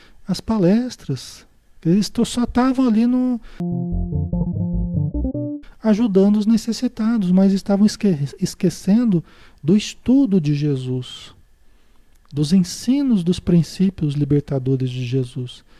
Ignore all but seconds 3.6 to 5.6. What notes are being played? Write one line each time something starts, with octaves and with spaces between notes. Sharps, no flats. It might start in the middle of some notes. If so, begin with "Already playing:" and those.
Already playing: F3
C3
F1
F2 D3
G#1 F3
D#3
F3
G#2 D#3
F3
G#1
G2 D3
B1 D4
C4
B2 D4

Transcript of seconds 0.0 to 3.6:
as palestras. Eles só estavam ali no,